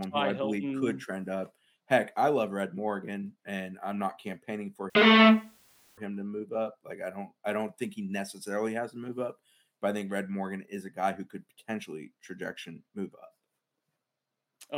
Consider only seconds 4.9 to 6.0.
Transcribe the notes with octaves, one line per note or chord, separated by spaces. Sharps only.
G#3
A3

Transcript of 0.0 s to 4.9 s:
them, who Ty I believe could trend up. Heck, I love Red Morgan, and I'm not campaigning for